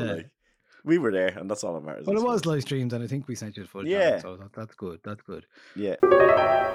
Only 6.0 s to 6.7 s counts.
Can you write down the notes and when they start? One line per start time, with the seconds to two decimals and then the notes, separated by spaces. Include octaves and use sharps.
6.03 G4
6.11 C#5
6.20 D#5
6.29 E5
6.37 G5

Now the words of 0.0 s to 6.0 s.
like, we were there, and that's all that matters. Well, it was live streamed, and I think we sent you the footage. Yeah. so that, that's good. That's good. yeah.